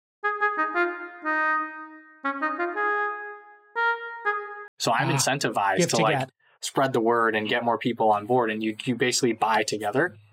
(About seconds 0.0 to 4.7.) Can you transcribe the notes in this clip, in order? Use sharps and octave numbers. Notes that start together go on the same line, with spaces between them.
G#4
G#4
D#4
F4
D#4
C#4
D#4
F4
G#4
A#4
G#4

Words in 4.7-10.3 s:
So I'm ah, incentivized to, to like spread the word and get more people on board and you, you basically buy together.